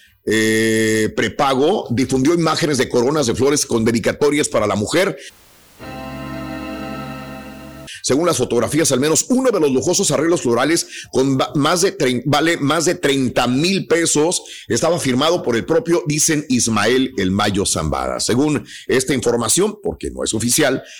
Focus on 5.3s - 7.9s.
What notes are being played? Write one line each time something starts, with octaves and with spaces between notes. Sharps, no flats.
C#2 A3 C4 D#4 E5 F6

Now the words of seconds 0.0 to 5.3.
eh, prepago difundió imágenes de coronas de flores con dedicatorias para la mujer.